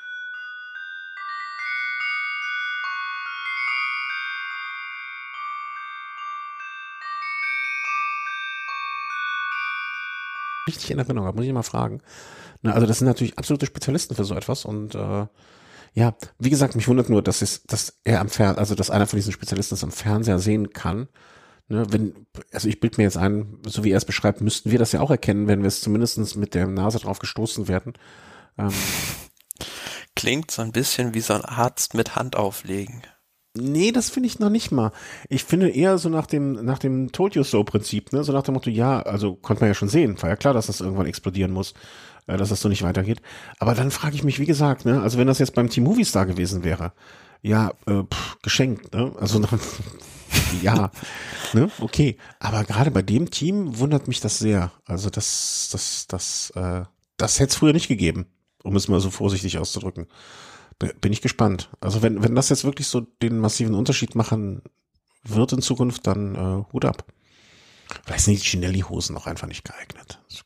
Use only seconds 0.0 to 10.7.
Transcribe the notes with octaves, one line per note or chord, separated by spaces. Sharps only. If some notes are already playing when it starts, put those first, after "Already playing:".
Already playing: F#6
D#6
G6
D6 B6
A#6
B6
F#6 C7
C#7
C7
D#6 C#7
F#6
C#6
F6
C7
C#7
D#6 D7
G6
D#6
G6
D6 G7
G6
D6 F7
G6 E7
D6 A#6
C#7
C#7
G6 D7
D#7
D6 E7
G6
C#6
F#6
D#6 D7
F#6
D6